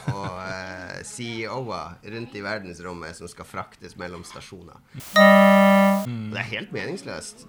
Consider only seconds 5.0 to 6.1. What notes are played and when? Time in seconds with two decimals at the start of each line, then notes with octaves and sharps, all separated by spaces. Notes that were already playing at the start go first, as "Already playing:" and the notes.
5.16 G3 D#5 D#6 A#6